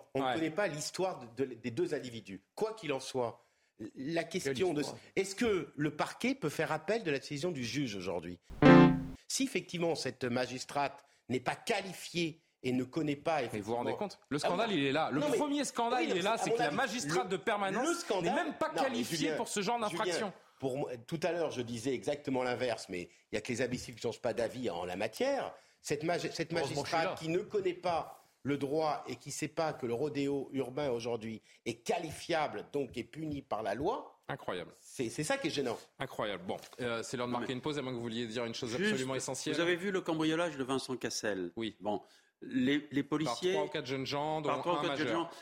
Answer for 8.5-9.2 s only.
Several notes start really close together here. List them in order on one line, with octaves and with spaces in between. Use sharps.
D3 C4 F3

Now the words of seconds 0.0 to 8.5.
On ne connaît pas l'histoire des deux individus. Quoi qu'il en soit, la question de est-ce que le parquet peut faire appel de la décision du juge aujourd'hui?